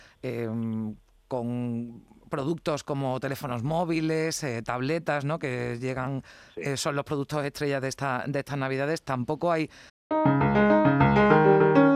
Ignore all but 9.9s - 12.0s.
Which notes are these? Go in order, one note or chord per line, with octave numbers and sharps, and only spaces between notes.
D#4
C#3
C#2
G#3
D#4
C#3
C#2
G#3
D#3
G3
D#3
C#4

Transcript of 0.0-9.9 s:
Eh, con productos como teléfonos móviles, eh, tabletas, ¿no? que llegan, eh, son los productos estrellas de, esta, de estas navidades, tampoco hay